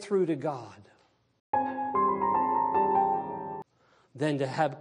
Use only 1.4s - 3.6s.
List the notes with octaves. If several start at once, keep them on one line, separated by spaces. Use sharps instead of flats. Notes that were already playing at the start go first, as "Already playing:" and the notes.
C4 G#5
G3 C6
B5
A#5
C4 A5
A#5
G3 A5
G5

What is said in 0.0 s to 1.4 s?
through to God